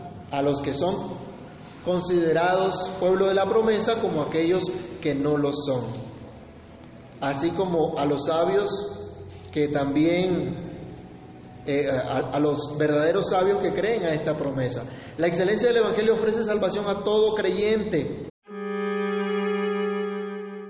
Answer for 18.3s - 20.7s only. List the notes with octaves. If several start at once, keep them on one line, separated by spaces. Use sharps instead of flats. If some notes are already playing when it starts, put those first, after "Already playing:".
G3 G#4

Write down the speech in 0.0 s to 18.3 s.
a los que son considerados pueblo de la promesa como aquellos que no lo son, así como a los sabios que también eh, a, a, los verdaderos sabios que creen a esta promesa. La excelencia del Evangelio ofrece salvación a todo creyente.